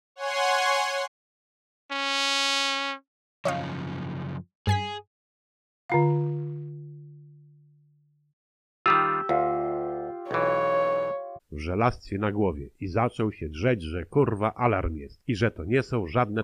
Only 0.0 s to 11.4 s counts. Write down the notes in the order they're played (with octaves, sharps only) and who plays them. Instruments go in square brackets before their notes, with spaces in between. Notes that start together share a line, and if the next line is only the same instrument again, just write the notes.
[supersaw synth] C#5 F#5 G#5 C6
[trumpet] C#4
[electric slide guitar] F#2 C#3 F3 [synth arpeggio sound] C#5 D#5 F5
[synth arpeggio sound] G2 G#5 B6 [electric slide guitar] G#4
[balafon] D3 F4 F5
[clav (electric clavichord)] D#3 G3 F4 [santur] G4 [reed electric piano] E6
[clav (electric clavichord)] D2 [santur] F4
[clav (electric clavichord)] B1 E3 [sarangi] C#5